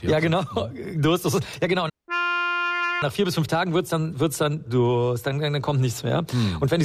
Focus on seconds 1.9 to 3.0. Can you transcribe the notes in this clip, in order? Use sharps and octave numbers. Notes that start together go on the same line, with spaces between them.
F4